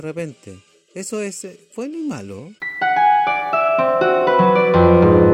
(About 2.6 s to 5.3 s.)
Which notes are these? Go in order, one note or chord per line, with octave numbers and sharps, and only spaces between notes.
B6
F#5
G#5
D5
E5
C4
F#4
B4
F#3
D5
F2
G#2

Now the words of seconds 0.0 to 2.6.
repente. Eso es bueno y malo,